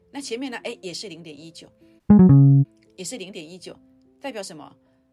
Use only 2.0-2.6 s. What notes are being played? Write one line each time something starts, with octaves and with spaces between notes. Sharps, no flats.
G#3
F#3
C#3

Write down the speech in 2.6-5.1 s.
也是零点一九，代表什么？